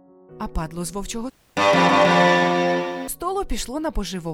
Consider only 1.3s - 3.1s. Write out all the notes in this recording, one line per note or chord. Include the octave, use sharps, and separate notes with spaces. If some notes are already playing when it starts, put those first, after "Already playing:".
G2
F2
G2
F2